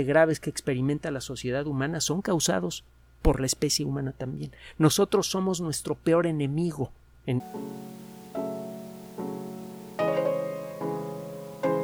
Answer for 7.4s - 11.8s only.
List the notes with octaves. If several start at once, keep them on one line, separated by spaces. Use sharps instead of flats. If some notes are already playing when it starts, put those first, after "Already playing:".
Already playing: F#3 A3 F#5
C#3 F#3 A3
C#3 F#3 A3 E5
C#3 F#3 A3
C#3 E3 G#3 D#5
C#5
C5
C#5
C#3 E3 G#3
C#3 E3 G#3 C5